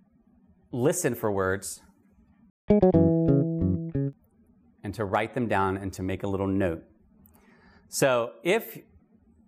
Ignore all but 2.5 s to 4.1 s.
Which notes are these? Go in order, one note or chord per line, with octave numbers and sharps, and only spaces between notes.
G#3
F#3
F#2 E3
C#3
F#2
C#3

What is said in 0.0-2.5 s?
listen for words